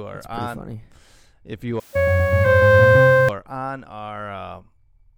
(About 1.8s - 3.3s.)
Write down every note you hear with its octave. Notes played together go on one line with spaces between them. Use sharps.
F2 C#5
F#2
F#2
G#2
G#2 C5
G#2
A#2
C3